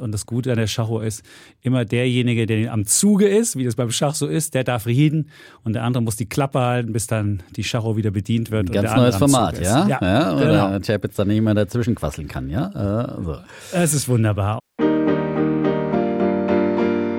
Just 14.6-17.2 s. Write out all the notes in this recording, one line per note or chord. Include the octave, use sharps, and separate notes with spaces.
D#2 D#3 G3 D#4 G4
D#2 D#3 G3 D#4 G4
D#2 D#3 G3 D#4 G4
D#2 D#3 G3 D#4 G4
G2 G3 A#3 F4
G2 G3 A#3 F4
G2 G3 A#3 F4
G2 G3 A#3 F4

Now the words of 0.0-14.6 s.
Und das Gute an der Schachuhr ist, immer derjenige, der am Zuge ist, wie das beim Schach so ist, der darf reden. Und der andere muss die Klappe halten, bis dann die Schachuhr wieder bedient wird. und Ganz neues Format, ist. ja? Ja, oder genau. Chapitz dann nicht mehr dazwischen quasseln kann, ja? Äh, so. Es ist wunderbar.